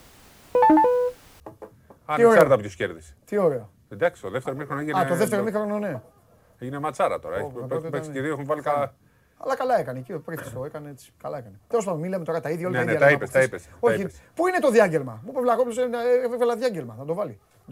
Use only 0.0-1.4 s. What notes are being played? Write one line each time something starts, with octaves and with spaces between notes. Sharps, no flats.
B4
A5
D#4
A5
B4